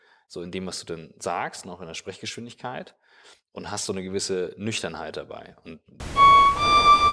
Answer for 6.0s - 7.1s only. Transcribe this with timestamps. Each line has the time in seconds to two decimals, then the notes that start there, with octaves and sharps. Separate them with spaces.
6.17 C#6
6.58 D6